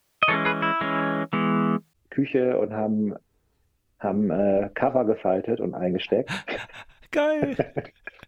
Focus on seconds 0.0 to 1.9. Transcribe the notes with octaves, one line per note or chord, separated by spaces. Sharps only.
D#5
E3 G#3 C#4 A4 C#5
G#4 B4
E4
E3 G#3 C#4
E3 G#3 B3